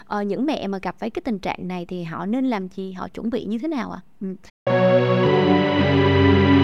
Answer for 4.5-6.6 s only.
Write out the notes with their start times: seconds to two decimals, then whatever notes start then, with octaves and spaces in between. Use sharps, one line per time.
4.67 B2 F#3 C#5
5.23 G2 D3 F#3 B5
5.78 F#2 C#3 G3 B5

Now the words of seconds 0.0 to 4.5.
uh, những mẹ mà gặp phải cái tình trạng này thì họ nên làm gì họ chuẩn bị như thế nào ạ à? ừ.